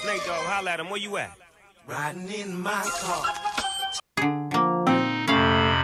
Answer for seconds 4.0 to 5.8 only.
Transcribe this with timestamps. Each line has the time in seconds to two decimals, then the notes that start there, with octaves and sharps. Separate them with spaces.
4.17 D3 G#4
4.51 D3 F3 A#3
4.87 A#2 C4 D#4
5.27 F2 C3 A3 C#4 F5 B5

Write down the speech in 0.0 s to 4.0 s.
Nate Dogg, holla at him. Where you at? Riding in my car.